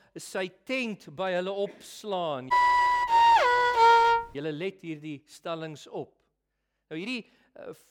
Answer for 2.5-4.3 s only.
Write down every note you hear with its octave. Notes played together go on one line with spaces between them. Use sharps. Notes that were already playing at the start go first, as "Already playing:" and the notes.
Already playing: B5
A#5
B4
A#4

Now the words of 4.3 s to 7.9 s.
Julle let hierdie stellings op. Nou hierdie uh,